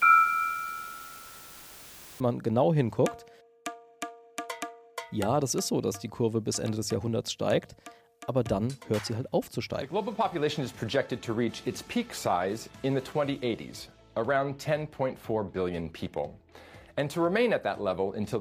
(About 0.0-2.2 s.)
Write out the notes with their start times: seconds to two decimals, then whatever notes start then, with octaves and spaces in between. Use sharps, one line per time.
0.02 E6 F6 D7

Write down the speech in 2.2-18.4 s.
man genau hinguckt, ja, das ist so, dass die Kurve bis Ende des Jahrhunderts steigt, aber dann hört sie halt auf zu The steigen. global population is projected to reach its peak size in the 2080s, around 10.4 billion people, and to remain at that level until